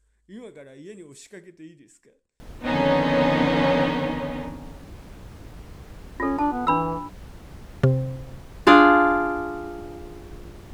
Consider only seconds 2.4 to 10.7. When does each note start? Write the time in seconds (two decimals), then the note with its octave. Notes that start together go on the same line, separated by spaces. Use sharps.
2.64 F2 D3 D#3 B3 C#4 D#4
6.20 C#4 F4 A4
6.39 D4 A5
6.52 B3
6.67 E3 D4 B5 E6
7.83 C3
8.67 D4 F4 G#4 D5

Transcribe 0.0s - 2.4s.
今から家に押しかけていいですか